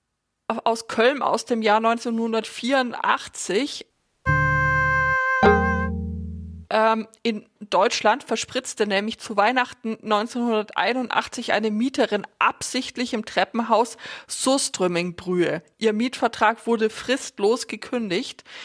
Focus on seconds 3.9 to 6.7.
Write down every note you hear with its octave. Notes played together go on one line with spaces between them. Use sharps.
D#1 D3 C5
E2 F#3 A3 G#4 A#4 G5